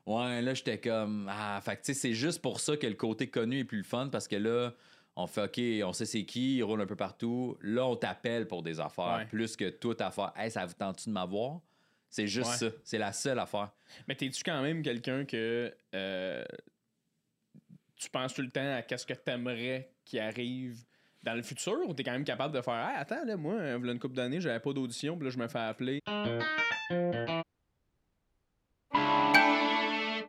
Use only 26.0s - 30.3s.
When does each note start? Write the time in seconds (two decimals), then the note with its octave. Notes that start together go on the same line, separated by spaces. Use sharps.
26.07 G#3
26.25 A#2
26.40 D#4
26.58 A#4
26.72 A5
26.90 F3
27.13 A#2
27.28 E3
28.95 C#2 D4 E4 B5
29.34 A3 G5 G#5 G6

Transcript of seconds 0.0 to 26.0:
Ouais, là, j'étais comme. Ah, fait tu sais, c'est juste pour ça que le côté connu est plus le fun parce que là, on fait OK, on sait c'est qui, il roule un peu partout. Là, on t'appelle pour des affaires Ouais. plus que toute affaire. Hey, ça vous tente-tu de m'avoir? C'est juste Ouais. ça. C'est la seule affaire. Mais t'es-tu quand même quelqu'un que euh, tu penses tout le temps à qu'est-ce que t'aimerais qui arrive dans le futur ou t'es quand même capable de faire Ah, attends, là, moi, euh, v'là une couple d'années, j'avais pas d'audition, puis là, je me fais appeler.